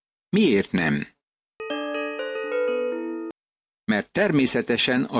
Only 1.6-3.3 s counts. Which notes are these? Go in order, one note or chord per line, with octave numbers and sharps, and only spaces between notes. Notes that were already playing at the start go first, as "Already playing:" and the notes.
Already playing: A4
D4 D5
A4
A4 C5
A4
D4
B4
B3 A4
E4